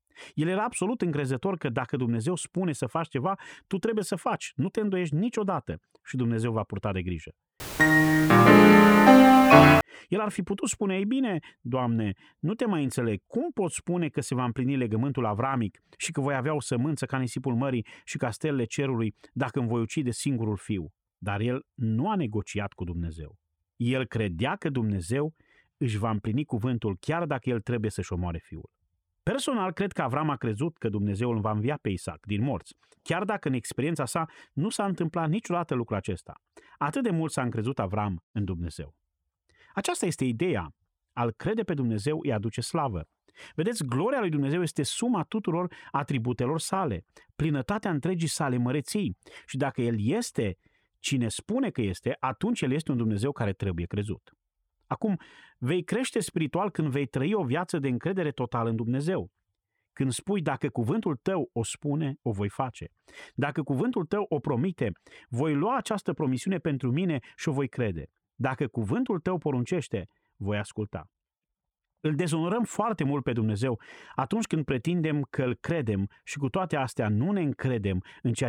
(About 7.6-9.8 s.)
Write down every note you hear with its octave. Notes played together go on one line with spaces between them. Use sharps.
D#3 A#6
A#2 G3
F3 G#3 D4 A4
C4 D5 G5
F2 D3 E5 C#6 D#7